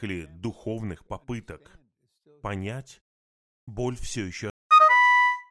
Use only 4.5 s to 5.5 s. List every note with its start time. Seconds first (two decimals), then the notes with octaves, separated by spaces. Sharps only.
4.71 D#6
4.81 D#5
4.90 B5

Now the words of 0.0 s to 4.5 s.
или духовных попыток понять, боль все еще